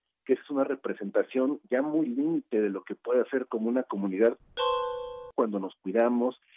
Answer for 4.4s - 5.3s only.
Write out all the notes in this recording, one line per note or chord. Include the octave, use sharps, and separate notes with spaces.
B4 C5 A5 C6 C#6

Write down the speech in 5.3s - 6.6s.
cuando nos cuidamos,